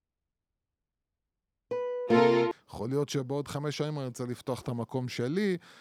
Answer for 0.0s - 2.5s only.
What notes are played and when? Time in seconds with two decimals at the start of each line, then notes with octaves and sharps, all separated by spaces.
1.71 B4
2.10 C3 A#3 F4 A4 A#4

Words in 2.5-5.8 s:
יכול להיות שבעוד חמש שנים אני רוצה לפתוח את המקום שלי.